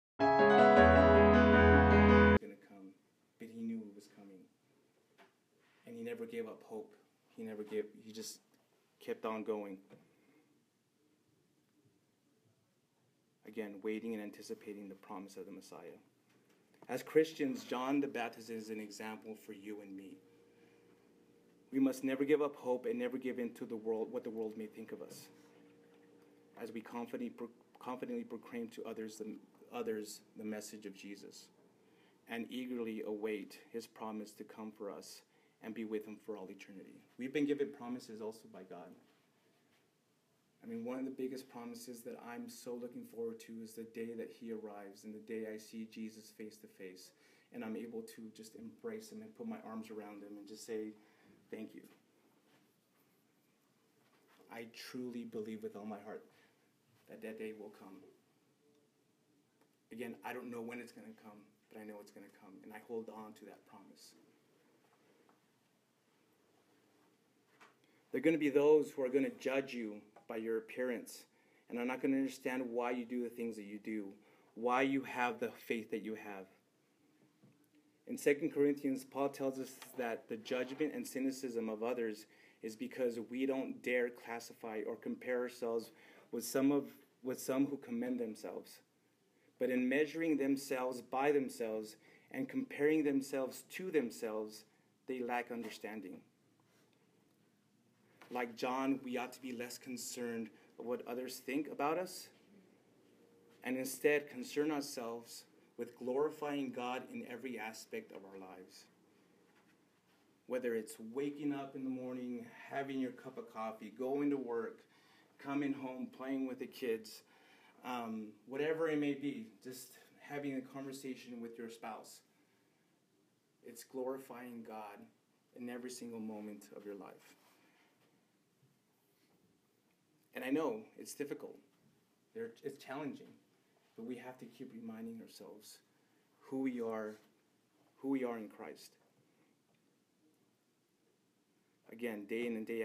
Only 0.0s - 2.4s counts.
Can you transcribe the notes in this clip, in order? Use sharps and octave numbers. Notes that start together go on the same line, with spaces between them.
C#3 E5 G#5
G#3 C#5
F#5
B3 E5
E2 C#5
C#3 E5
G#3
B3
E2
C#3
G#3
B3